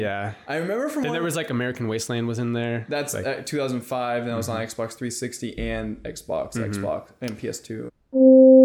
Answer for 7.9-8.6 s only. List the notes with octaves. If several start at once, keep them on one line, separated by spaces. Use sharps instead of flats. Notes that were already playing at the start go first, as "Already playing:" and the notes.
C4